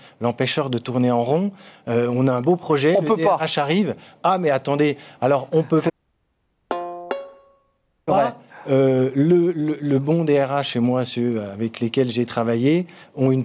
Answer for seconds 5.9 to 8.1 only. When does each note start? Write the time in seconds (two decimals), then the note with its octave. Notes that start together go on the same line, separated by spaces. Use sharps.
6.71 F3
7.11 C#5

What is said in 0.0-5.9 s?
l'empêcheur de tourner en rond. Euh, on a un beau projet, On le peut pas. DRH arrive. Ah, mais attendez, alors on peut pas.